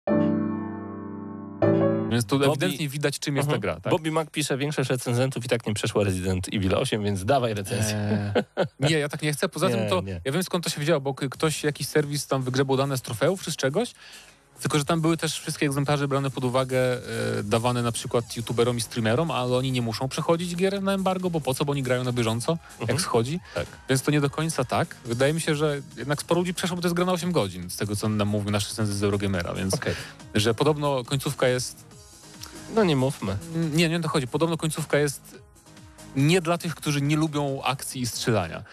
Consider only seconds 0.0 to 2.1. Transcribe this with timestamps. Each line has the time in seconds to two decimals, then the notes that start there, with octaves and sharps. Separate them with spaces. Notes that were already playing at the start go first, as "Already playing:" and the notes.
0.07 G2 E3 A3 D5
1.62 A2 E3 G3 D5
1.81 C#5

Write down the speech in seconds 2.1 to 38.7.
Więc tu Bobby- ewidentnie widać, czym jest ta gra. Tak? Bobby Mac pisze, większość recenzentów i tak nie przeszła Resident Evil 8, więc dawaj recenzję. Eee, nie, ja tak nie chcę. Poza Nie, tym to, nie. ja wiem skąd to się wzięło, bo ktoś, jakiś serwis tam wygrzebał dane z trofeów czy z czegoś, tylko, że tam były też wszystkie egzemplarze brane pod uwagę, e, dawane na przykład youtuberom i streamerom, ale oni nie muszą przechodzić gier na embargo, bo po co, bo oni grają na bieżąco, jak schodzi. Tak. Więc to nie do końca tak. Wydaje mi się, że jednak sporo ludzi przeszło, bo to jest gra na 8 godzin, z tego co nam mówił nasz recenzent z Eurogamera, więc Okej. że podobno końcówka jest... No nie mówmy. Nie, nie o to chodzi. Podobno końcówka jest nie dla tych, którzy nie lubią akcji i strzelania.